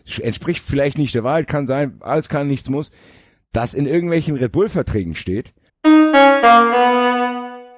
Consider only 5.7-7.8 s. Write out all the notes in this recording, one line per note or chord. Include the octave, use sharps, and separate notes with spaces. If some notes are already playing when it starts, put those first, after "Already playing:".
D#4
C#4
A#3
B3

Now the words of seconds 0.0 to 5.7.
entspricht vielleicht nicht der Wahrheit, kann sein, alles kann, nichts muss, dass in irgendwelchen Red Bull Verträgen steht,